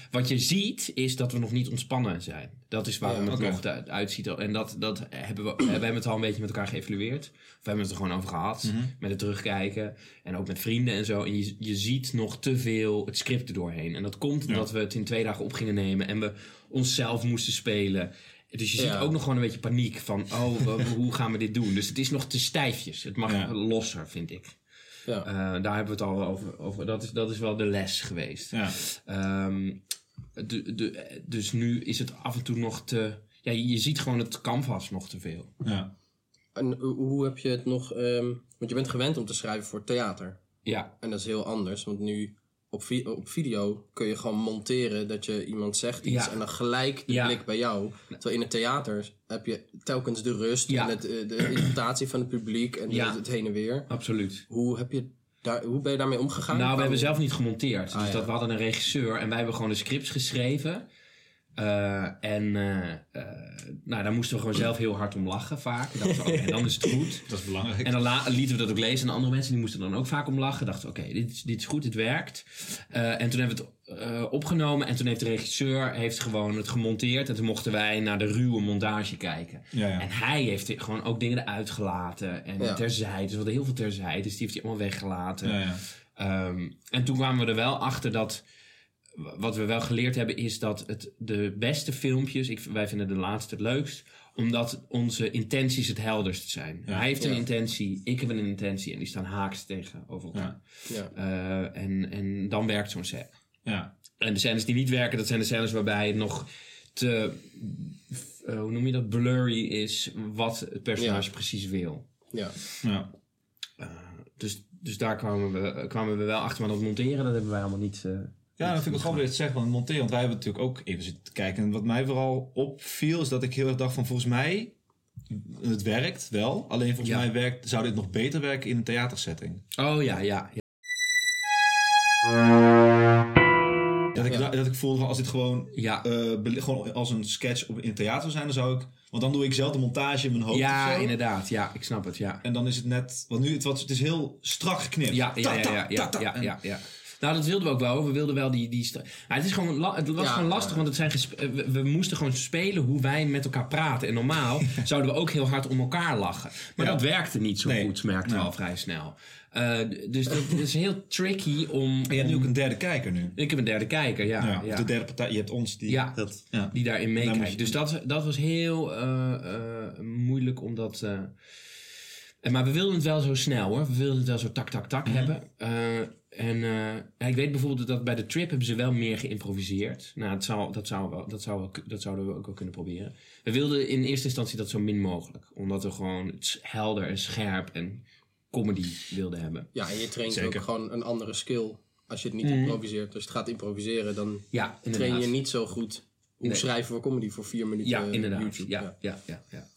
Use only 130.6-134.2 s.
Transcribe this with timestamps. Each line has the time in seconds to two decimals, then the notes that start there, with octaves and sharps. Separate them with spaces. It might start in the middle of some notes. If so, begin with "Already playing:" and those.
130.83 B6
131.43 G#5
132.22 A#2
133.37 E3 E4 F4 B4 B5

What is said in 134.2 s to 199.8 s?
dat, ik, ja. dat ik voelde van als dit gewoon, Ja. eh, gewoon als een sketch op, in theater zou zijn, dan zou ik... Want dan doe ik zelf de montage in mijn hoofd of Ja, inderdaad. Ja, ik snap het. Ja. En dan is het net... Want nu, het, was, het is heel strak geknipt. Ja, ja, ja, ja, ja, ja. Nou, dat wilden we ook wel. We wilden wel die... die maar het, is gewoon het was Ja, gewoon lastig, want het zijn eh, we, we moesten gewoon spelen hoe wij met elkaar praten. En normaal zouden we ook heel hard om elkaar lachen. Maar dat werkte niet zo Nee. goed, merkten we al vrij snel. Eh, dus dat is heel tricky om... En je hebt nu ook een derde kijker nu. Ik heb een derde kijker, ja. Ja, de derde partij. Je hebt ons die... Ja. dat, ja. die daarin meekijkt. Dus dat, dat was heel eh, moeilijk om dat. Eh, maar we wilden het wel zo snel hoor. We wilden het wel zo tak, tak, tak hebben. Eh, en eh, ik weet bijvoorbeeld dat bij de trip hebben ze wel meer geïmproviseerd. Nou, dat, zou, dat, zou wel, dat, zou wel, dat zouden we ook wel kunnen proberen. We wilden in eerste instantie dat zo min mogelijk. Omdat we gewoon het helder en scherp en comedy wilden hebben. ja, en je traint Zeker. ook gewoon een andere skill als je het niet improviseert. Als je het gaat improviseren, dan Ja, train je niet zo goed. Hoe Nee. schrijven we comedy voor vier minuten Ja, inderdaad. YouTube? Ja, ja, ja, ja.